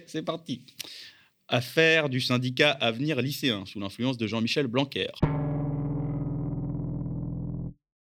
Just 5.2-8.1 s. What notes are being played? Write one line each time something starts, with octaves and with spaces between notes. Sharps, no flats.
E1 D3 C#4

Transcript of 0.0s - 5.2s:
C'est parti. Affaire du syndicat Avenir lycéen sous l'influence de Jean-Michel Blanquer.